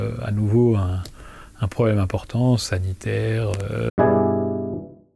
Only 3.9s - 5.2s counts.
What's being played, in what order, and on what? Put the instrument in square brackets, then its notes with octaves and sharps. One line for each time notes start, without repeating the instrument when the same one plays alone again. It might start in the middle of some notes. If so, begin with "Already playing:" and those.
[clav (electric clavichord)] G2 B2 E4 G#4 D5 G#5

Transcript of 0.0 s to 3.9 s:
à nouveau un, problème important, sanitaire,